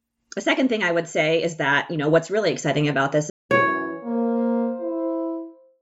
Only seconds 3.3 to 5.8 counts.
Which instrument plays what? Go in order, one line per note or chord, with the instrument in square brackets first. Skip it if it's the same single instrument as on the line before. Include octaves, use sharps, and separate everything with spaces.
[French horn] F#2 [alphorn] E3 [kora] C#5
[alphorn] A#3 [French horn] C5
[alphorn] E4